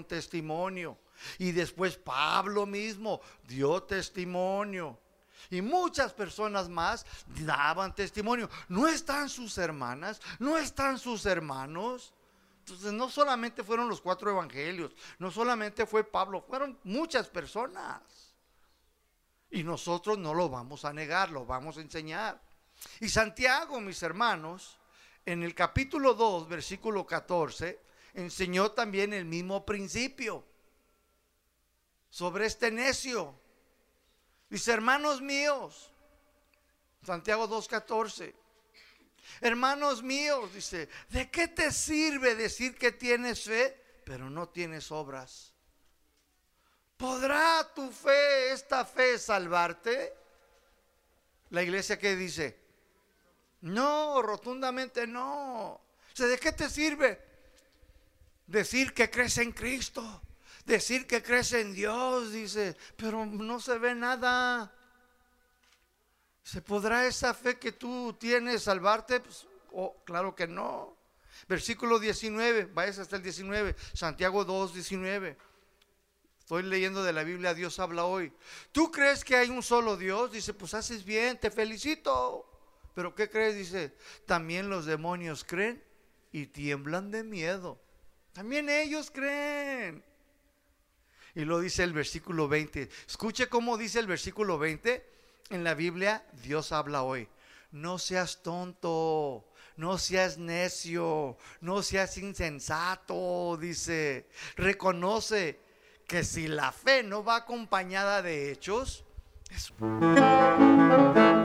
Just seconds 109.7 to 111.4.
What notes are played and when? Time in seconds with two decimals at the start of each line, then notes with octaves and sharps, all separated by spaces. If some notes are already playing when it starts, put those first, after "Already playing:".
109.81 A2
110.00 E3
110.16 C#4
110.20 A2 C4
110.39 E3
110.57 A2 C#4
110.77 E3
110.90 C4
110.96 C#3 C#4
111.14 E3 A3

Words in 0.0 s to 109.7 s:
testimonio. Y después Pablo mismo dio testimonio. Y muchas personas más daban testimonio. No están sus hermanas, no están sus hermanos. Entonces no solamente fueron los cuatro evangelios, no solamente fue Pablo, fueron muchas personas. Y nosotros no lo vamos a negar, lo vamos a enseñar. Y Santiago, mis hermanos, en el capítulo 2, versículo 14, enseñó también el mismo principio sobre este necio. Dice, hermanos míos, Santiago 2.14, hermanos míos, dice, ¿de qué te sirve decir que tienes fe, pero no tienes obras? ¿Podrá tu fe, esta fe, salvarte? La iglesia que dice, no, rotundamente no. ¿De qué te sirve decir que crees en Cristo? Decir que crees en Dios, dice, pero no se ve nada. ¿Se podrá esa fe que tú tienes salvarte? Pues, oh, claro que no. Versículo 19, vayas hasta el 19, Santiago 2, 19. Estoy leyendo de la Biblia, Dios habla hoy. ¿Tú crees que hay un solo Dios? Dice, pues haces bien, te felicito. Pero ¿qué crees? Dice, también los demonios creen y tiemblan de miedo. También ellos creen. Y lo dice el versículo 20. Escuche cómo dice el versículo 20 en la Biblia, Dios habla hoy. No seas tonto, no seas necio, no seas insensato, dice. Reconoce que si la fe no va acompañada de hechos, es